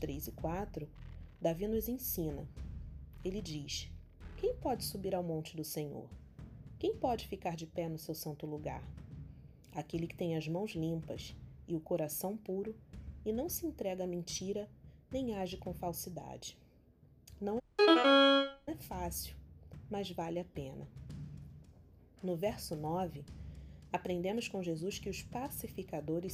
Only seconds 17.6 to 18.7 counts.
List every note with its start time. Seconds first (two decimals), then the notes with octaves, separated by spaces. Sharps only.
17.79 G#4
17.87 E4
17.96 B3
18.04 C#4